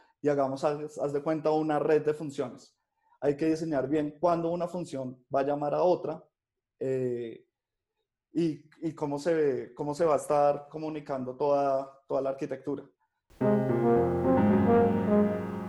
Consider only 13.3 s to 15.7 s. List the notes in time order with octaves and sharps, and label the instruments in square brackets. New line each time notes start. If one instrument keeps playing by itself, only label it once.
[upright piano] C3 [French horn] G#3
[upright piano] A#2
[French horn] A#3
[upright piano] F2
[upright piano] F#2 [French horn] C4
[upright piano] G#2
F#2
[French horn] A#3
G#3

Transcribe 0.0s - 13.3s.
y hagamos, haz de cuenta, una red de funciones. Hay que diseñar bien cuándo una función va a llamar a otra, eh, y, cómo, se, cómo se va a estar comunicando toda, toda la arquitectura.